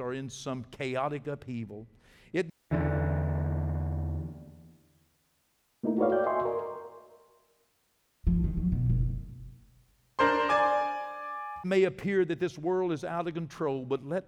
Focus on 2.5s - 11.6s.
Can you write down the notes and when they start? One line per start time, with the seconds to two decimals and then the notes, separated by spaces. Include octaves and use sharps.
2.71 E2 D3 E3
5.83 A3 A#3 D#4 E4 A#4
5.98 F#4 A4 B4 C#5 D5 F5
6.12 D5 G5 G6
6.26 F#4 D#5 E5 G#5 C6 C#6
6.45 A#4
8.27 F3
8.44 D#3
8.57 F#3
8.72 B2
8.90 F#1
10.19 D4 A#4 C5 C6
10.49 D5 G#5 D6